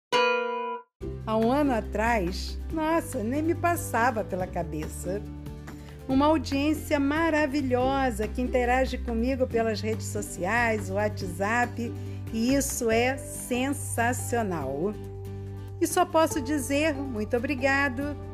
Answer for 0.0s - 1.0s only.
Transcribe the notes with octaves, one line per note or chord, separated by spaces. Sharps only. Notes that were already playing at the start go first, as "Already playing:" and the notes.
A#3 B4